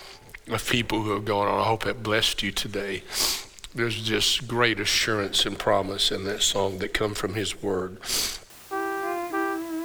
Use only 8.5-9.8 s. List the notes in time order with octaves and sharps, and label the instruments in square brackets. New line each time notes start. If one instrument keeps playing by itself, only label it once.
[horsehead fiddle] E4 [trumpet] G4
[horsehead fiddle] F4
[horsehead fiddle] E4 [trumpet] G4